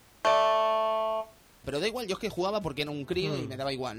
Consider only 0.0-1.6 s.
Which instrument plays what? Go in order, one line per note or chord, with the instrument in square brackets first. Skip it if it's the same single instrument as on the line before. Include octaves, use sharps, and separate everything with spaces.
[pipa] A3 D5